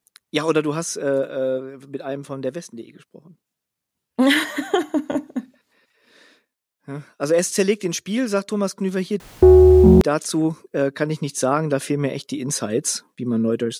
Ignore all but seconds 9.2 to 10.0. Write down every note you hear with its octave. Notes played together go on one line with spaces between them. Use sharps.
D#2 F#4
F3 A3